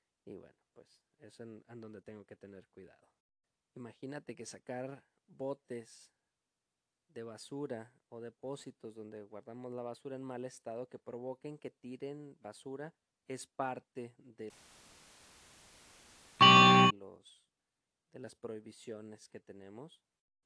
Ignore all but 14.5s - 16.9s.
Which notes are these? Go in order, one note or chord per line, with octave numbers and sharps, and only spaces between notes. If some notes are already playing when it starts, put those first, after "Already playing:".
B1 G4 C#6 F#7